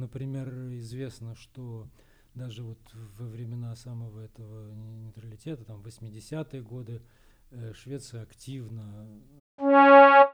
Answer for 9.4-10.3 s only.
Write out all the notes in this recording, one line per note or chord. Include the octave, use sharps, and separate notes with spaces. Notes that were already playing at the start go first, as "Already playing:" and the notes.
C#4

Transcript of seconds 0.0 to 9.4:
Например, известно, что даже вот во времена самого этого нейтралитета, там 80-е годы, Швеция активно